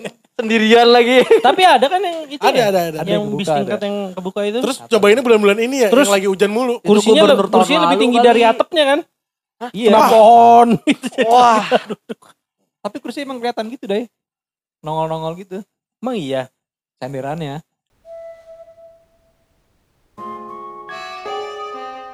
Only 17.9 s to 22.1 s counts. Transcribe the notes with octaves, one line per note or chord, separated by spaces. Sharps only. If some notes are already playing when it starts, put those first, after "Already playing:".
E5
D2 G#3 F4 C6
C#6
F#4 E5 D6 G#6
G#4 C#5 D5 G5 D#6
C4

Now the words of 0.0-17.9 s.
Sendirian lagi. Tapi ada kan yang itu Ada, ya? ada, ada. Yang Ada yang bis kebuka, tingkat yang kebuka itu. Terus cobainnya bulan-bulan ini ya, Terus- yang lagi hujan mulu. kursinya, kursinya lebih tinggi dari atapnya kan? Iya. Wah. pohon. Wah, Tapi kursi emang kelihatan gitu deh. Nongol-nongol gitu. Emang iya. Senderannya.